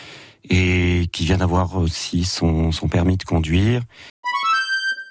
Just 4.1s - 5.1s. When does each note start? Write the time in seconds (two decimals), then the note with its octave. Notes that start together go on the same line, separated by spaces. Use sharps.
4.25 B5
4.34 C#6
4.44 E6
4.53 G6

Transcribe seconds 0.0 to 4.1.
et qui vient d'avoir aussi son, son permis de conduire